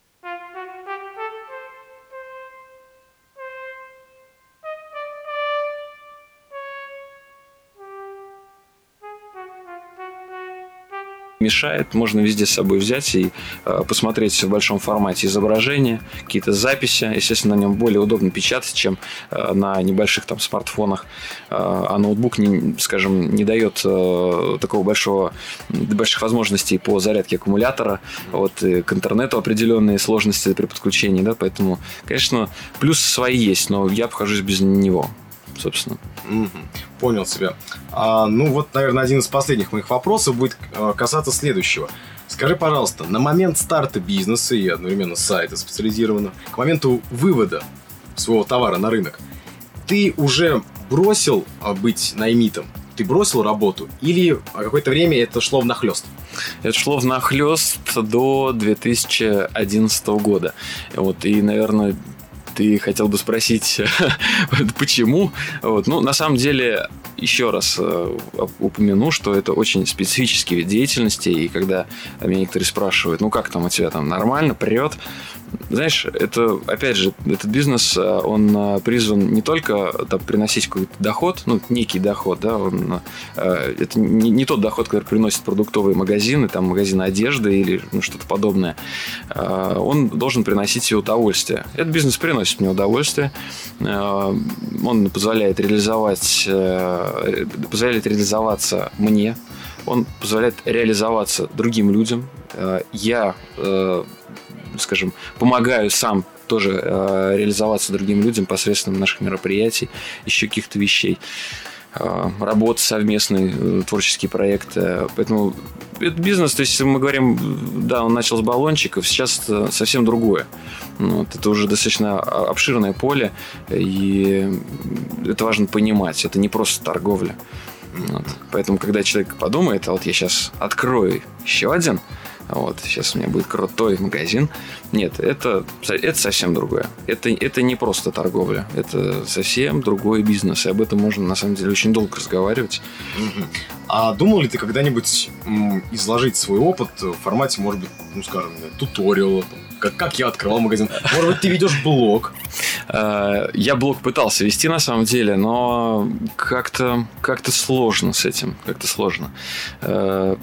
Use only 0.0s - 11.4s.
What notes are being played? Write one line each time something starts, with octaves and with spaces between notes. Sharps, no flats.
F4
F#4
G4
A4
C5
C5
C5
D#5
D5
D5
C#5
G4
G#4
F#4
F4
F#4
F#4
G4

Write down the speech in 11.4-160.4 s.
мешает. Можно везде с собой взять и э, посмотреть в большом формате изображения, какие-то записи. Естественно, на нем более удобно печатать, чем э, на небольших там смартфонах. Э, а ноутбук, не, скажем, не дает такого большого, больших возможностей по зарядке аккумулятора. Вот, к интернету определенные сложности при подключении. Да, поэтому, конечно, плюсы свои есть, но я обхожусь без него собственно. Угу. Понял тебя. А, ну вот, наверное, один из последних моих вопросов будет э, касаться следующего. Скажи, пожалуйста, на момент старта бизнеса и одновременно сайта специализированного, к моменту вывода своего товара на рынок, ты уже бросил а, быть наймитом? Ты бросил работу? Или какое-то время это шло в нахлест? Это шло в нахлест до 2011 года. Вот, и, наверное, ты хотел бы спросить, почему. Вот. Ну, на самом деле, еще раз э, упомяну, что это очень специфический вид деятельности, и когда меня некоторые спрашивают, ну как там у тебя там нормально, прет, знаешь, это, опять же, этот бизнес, э, он э, призван не только там, приносить какой-то доход, ну, некий доход, да, он, э, это не, не тот доход, который приносит продуктовые магазины, там, магазины одежды или ну, что-то подобное. Он должен приносить и удовольствие. Этот бизнес приносит мне удовольствие. Он позволяет реализовать, позволяет реализоваться мне, он позволяет реализоваться другим людям. Я скажем, помогаю сам тоже э, реализоваться другим людям посредством наших мероприятий, еще каких-то вещей. Э, работы совместные, э, творческие проекты. Поэтому это бизнес, то есть мы говорим, да, он начал с баллончиков, сейчас это совсем другое. Ну, вот, это уже достаточно обширное поле, и это важно понимать. Это не просто торговля. Вот. Поэтому, когда человек подумает, а вот я сейчас открою еще один, вот, сейчас у меня будет крутой магазин. Нет, это, это совсем другое. Это, это не просто торговля, это совсем другой бизнес. И об этом можно, на самом деле, очень долго разговаривать. А думал ли ты когда-нибудь изложить свой опыт в формате, может быть, ну, скажем, туториала, как, как я открывал магазин. Может быть, ты ведешь блог? А, я блог пытался вести на самом деле, но как-то как сложно с этим. Как-то сложно. А,